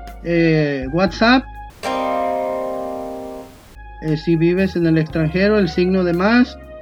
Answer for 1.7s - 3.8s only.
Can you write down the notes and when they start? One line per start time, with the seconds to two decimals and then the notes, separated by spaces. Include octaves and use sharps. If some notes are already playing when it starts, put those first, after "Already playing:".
1.83 G3 A#3 C4 D#4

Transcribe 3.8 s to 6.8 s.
eh, si vives en el extranjero, el signo de más